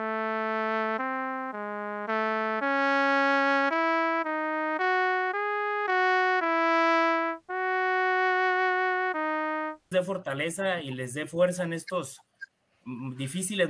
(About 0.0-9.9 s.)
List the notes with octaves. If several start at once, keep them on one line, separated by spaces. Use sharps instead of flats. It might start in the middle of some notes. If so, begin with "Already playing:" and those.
Already playing: A3
C4
G#3
A3
C#4
E4
D#4
F#4
G#4
F#4
E4
F#4
D#4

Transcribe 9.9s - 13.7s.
dé fortaleza y les dé fuerza en estos difíciles